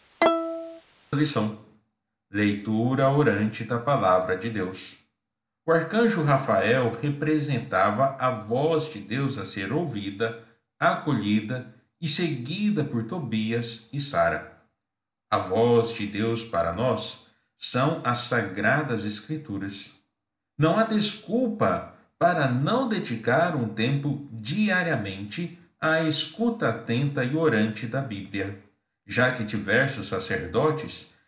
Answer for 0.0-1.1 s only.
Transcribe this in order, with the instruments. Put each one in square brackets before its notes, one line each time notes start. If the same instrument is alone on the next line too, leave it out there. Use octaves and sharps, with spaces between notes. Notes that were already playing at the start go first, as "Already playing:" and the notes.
[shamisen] E4 E5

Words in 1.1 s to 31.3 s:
lição: leitura orante da Palavra de Deus. O arcanjo Rafael representava a voz de Deus a ser ouvida, acolhida e seguida por Tobias e Sara. A voz de Deus para nós são as sagradas Escrituras. Não há desculpa para não dedicar um tempo diariamente à escuta atenta e orante da Bíblia, já que diversos sacerdotes